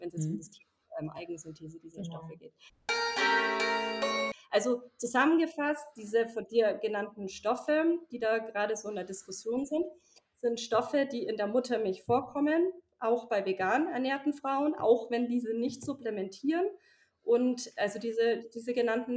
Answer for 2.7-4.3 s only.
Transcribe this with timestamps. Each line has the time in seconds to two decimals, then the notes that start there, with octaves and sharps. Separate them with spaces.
2.89 A#4
3.16 A3 C#4 G4 A#4
3.60 A#4
4.02 C#5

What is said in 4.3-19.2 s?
Also zusammengefasst, diese von dir genannten Stoffe, die da gerade so in der Diskussion sind, sind Stoffe, die in der Muttermilch vorkommen, auch bei vegan ernährten Frauen, auch wenn diese nicht supplementieren. Und also diese, diese genannten mhm.